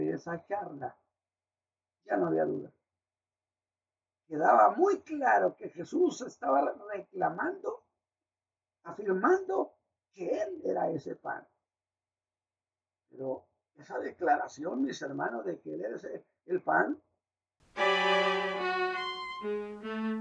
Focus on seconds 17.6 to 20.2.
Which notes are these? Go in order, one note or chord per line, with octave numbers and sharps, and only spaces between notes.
F#3 G4 D5 G#5 B5
F#4
C6
G#3
A3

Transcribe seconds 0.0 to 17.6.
de esa charla, ya no había duda quedaba muy claro que Jesús estaba reclamando, afirmando que Él era ese pan. Pero esa declaración, mis hermanos, de que Él era el pan,